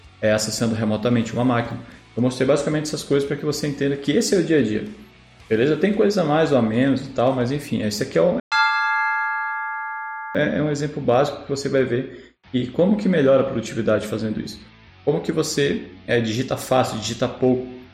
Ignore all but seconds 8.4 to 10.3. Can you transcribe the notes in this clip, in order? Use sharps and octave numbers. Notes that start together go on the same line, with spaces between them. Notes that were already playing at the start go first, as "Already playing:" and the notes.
A5 D6 F6 G#6 C7 E7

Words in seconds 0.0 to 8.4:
é, acessando remotamente uma máquina. Eu mostrei basicamente essas coisas para que você entenda que esse é o dia a dia. Beleza? Tem coisas a mais ou a menos e tal, mas enfim, esse aqui é um,